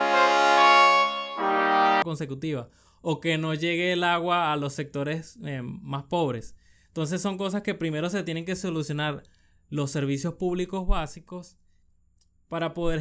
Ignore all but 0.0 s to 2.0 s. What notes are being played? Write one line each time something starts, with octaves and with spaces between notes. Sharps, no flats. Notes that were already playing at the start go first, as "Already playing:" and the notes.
Already playing: G#3 C#4 F4
C5
C#5
G3 A#3 D#4 G4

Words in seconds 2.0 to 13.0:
consecutiva? O que no llegue el agua a los sectores eh, más pobres. Entonces son cosas que primero se tienen que solucionar los servicios públicos básicos para poder